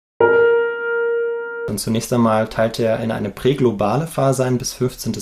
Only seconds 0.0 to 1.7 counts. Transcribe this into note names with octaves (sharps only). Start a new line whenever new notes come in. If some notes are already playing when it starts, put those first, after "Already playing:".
A#4